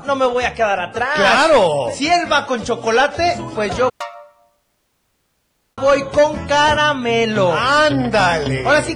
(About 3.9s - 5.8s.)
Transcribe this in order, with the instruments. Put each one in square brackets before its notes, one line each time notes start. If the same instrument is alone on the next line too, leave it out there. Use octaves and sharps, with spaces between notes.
[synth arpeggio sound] D5 F5 A#5 C#6 D6 E6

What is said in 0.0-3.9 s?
no me voy a quedar atrás. Claro. Si él va con chocolate, pues yo